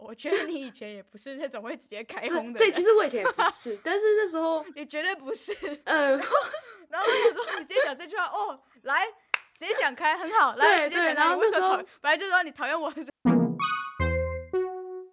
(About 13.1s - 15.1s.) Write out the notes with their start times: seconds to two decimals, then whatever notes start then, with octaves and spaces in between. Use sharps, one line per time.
13.25 C#3 E3 F3 G#3 A#3 B3
13.59 C#6 D#6 F#6
14.00 E2 C5 C7
14.53 F#4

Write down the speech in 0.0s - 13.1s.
我觉得你以前也不是那种会直接开轰的。对，其实我以前也不是，但是那时候 你绝对不是。嗯，然后我想说你直接讲这句话哦，来。直接讲开很好，来直接讲开。然后那时候本来就说你讨厌我，